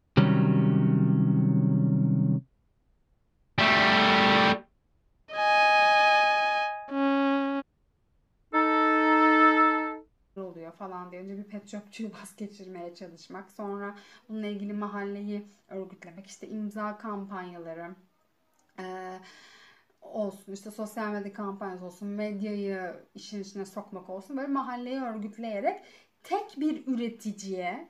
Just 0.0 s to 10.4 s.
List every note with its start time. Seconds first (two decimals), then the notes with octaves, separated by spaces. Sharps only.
0.17 C3 D#3 F#3 G3 C#4
3.58 G3 A3
5.34 D#5 G#5
6.92 C#4
8.53 D#4 A4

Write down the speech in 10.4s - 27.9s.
oluyor falan diye önce bir pet shopçuyu vazgeçirmeye çalışmak. Sonra bununla ilgili mahalleyi örgütlemek, işte imza kampanyaları, ee, olsun, işte sosyal medya kampanyası olsun, medyayı işin içine sokmak olsun. Böyle mahalleyi örgütleyerek tek bir üreticiye